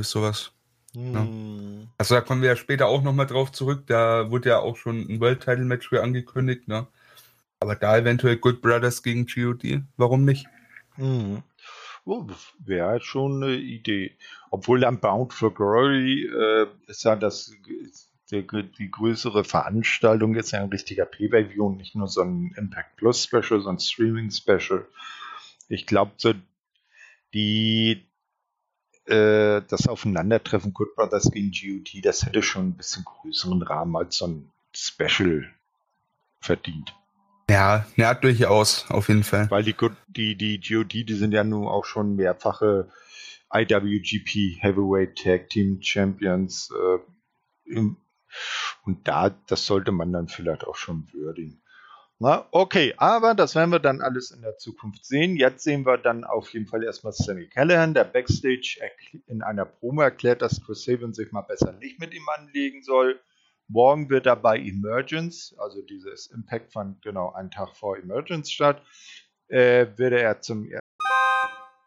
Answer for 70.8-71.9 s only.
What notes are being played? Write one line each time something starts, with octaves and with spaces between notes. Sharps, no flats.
C5 G5 D#6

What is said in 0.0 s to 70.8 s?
sowas. Mhm. Ne? Also da kommen wir ja später auch nochmal drauf zurück. Da wurde ja auch schon ein World Title Match für angekündigt. Ne? Aber da eventuell Good Brothers gegen GOD, warum nicht? Mhm. Oh, Wäre halt schon eine Idee. Obwohl dann Bound for Glory äh, ist ja das die, die größere Veranstaltung ist ja ein richtiger Pay-Per-View und nicht nur so ein Impact Plus Special, so ein Streaming Special. Ich glaube, so die äh, das Aufeinandertreffen Good Brothers gegen GOT, das hätte schon ein bisschen größeren Rahmen als so ein Special verdient. Ja, ja, durchaus, auf jeden Fall. Weil die, die, die GOT, die sind ja nun auch schon mehrfache IWGP Heavyweight Tag Team Champions. Äh, im, und da, das sollte man dann vielleicht auch schon würdigen. Na, okay, aber das werden wir dann alles in der Zukunft sehen. Jetzt sehen wir dann auf jeden Fall erstmal Sammy Callahan, der Backstage in einer Promo erklärt, dass Chris Sabin sich mal besser nicht mit ihm anlegen soll. Morgen wird er bei Emergence, also dieses Impact fand genau einen Tag vor Emergence statt, äh, wird er zum